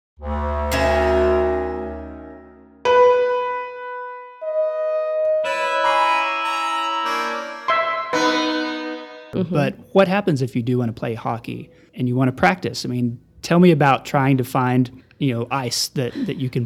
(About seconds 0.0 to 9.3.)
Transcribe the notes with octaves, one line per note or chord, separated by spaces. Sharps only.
D2
D#3 C#4 E5
B4
D#5
E4 B4 C#5 D#5 A6
C#4 A#5 B5 D6 C7 D#7
C#4 A#5
A#3 C#4 D4 G6 G#6
E5 C6
B3 D#4 B4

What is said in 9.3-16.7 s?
Mm-hmm. But what happens if you do want to play hockey and you want to practice? I mean, tell me about trying to find, you know, ice that, that you can